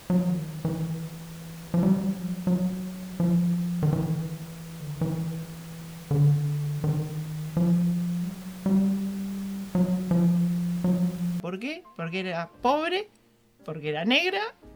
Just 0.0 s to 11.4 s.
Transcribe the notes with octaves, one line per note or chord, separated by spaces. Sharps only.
F#3
F3
D#3
E3
F3
G3
F#3
G3
F#3
F3
F#3
F#3
F3
D#3
E3
D3
D#3
E3
D3
E3
D#3
F3
G3
F#3
G3
F#3
F3
F#3
F3
F#3
F3